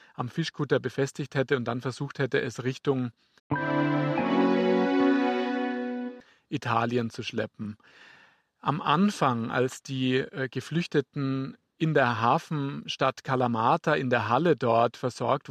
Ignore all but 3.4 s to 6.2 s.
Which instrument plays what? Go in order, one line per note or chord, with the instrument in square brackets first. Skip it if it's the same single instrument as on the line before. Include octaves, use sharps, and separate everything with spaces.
[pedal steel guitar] D3 B5 G6 [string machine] C4 D4 E4
[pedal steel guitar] F#3 A#3 G#5 [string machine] C#4 F#4 B4
[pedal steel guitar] B3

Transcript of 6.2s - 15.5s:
Italien zu schleppen. Am Anfang, als die äh, Geflüchteten in der Hafenstadt Kalamata in der Halle dort versorgt